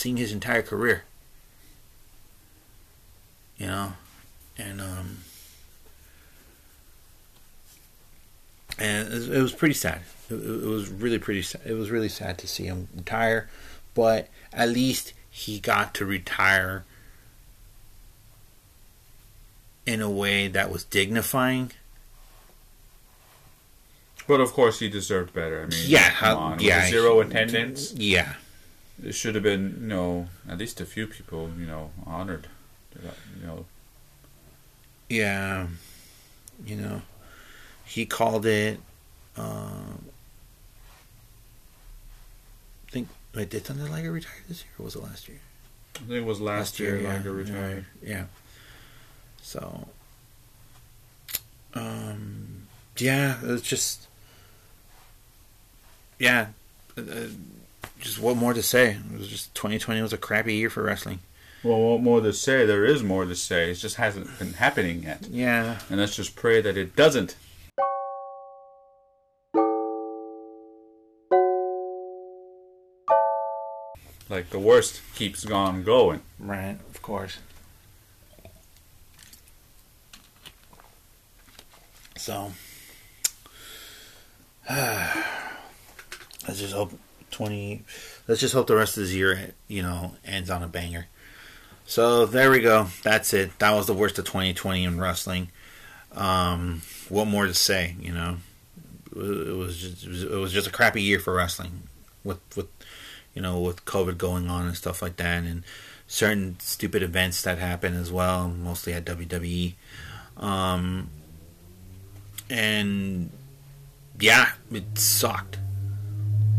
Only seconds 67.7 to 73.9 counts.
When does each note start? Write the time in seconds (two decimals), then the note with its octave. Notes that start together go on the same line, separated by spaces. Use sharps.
67.78 C#5 G5 C#6
69.54 E4 A4 C#5 G5 D6
71.31 F#4 C#5 F#5
73.08 C#5 E5 A5 D6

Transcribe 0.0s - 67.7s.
seeing his entire career. You know, and um, and it was, it was pretty sad. It, was really pretty. Sad. It was really sad to see him retire, but at least he got to retire in a way that was dignifying. But of course, he deserved better. I mean, Yeah, come on. With yeah, the zero attendance. Yeah, It should have been, you know, at least a few people, you know, honored. You know, yeah. You know, he called it. Um, I think wait, did Thunder Liger retire this year? or Was it last year? I think it was last, year, yeah, Liger retired. Yeah, yeah. So, um, yeah, it was just, yeah, uh, uh, just what more to say? It was just 2020 was a crappy year for wrestling. Well, what more to say? There is more to say. It just hasn't been happening yet. Yeah, And let's just pray that it doesn't.